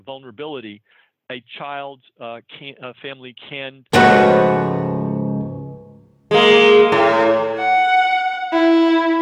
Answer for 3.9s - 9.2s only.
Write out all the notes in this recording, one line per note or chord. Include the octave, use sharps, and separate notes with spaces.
C#2 G#2 F3 A3 F#4 B4
G#3 A#3
A2
F#5
E4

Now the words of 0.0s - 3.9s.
vulnerability, a child's uh, can, a family can